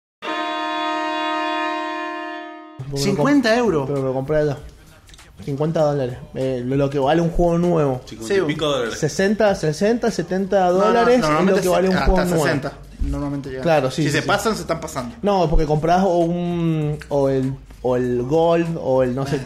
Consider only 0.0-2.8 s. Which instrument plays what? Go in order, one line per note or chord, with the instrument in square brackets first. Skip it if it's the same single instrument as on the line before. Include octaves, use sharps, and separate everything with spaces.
[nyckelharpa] D#4 F4